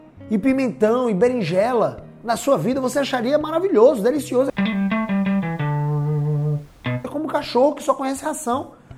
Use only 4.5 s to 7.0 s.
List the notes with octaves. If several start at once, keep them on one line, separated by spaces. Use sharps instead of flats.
G3
A3
G3
A3
G3
G3
E3
D3
B2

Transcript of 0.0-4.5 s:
e pimentão e berinjela na sua vida, você acharia maravilhoso, delicioso.